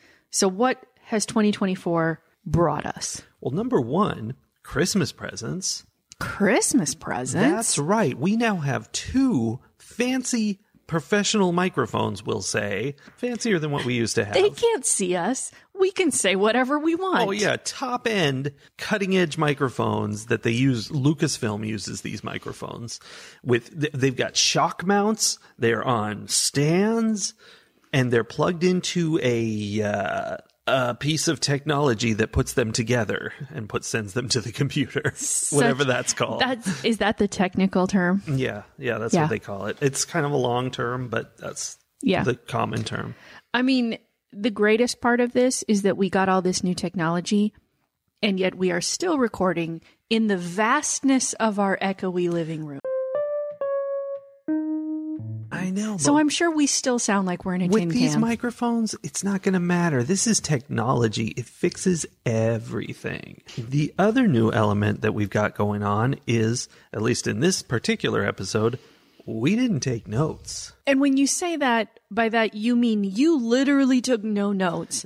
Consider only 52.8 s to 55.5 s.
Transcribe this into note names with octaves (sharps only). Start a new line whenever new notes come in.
C5
D5
C#5
D#4
A2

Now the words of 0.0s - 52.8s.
So, what has 2024 brought us? Well, number one, Christmas presents. Christmas presents. That's right. We now have two fancy professional microphones, we'll say. Fancier than what we used to have. they can't see us. We can say whatever we want. Oh yeah, top end, cutting edge microphones that they use. Lucasfilm uses these microphones with. They've got shock mounts. They're on stands, and they're plugged into a uh, a piece of technology that puts them together and puts sends them to the computer, whatever that's called. That's is that the technical term? yeah, yeah, that's Yeah. what they call it. It's kind of a long term, but that's Yeah. the common term. I mean, the greatest part of this is that we got all this new technology, and yet we are still recording in the vastness of our echoey living room.